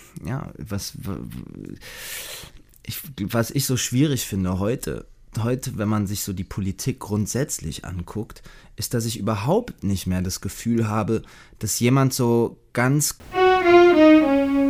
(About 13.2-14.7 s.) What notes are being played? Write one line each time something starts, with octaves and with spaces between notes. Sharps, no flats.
F#4
F4
D#4
C#4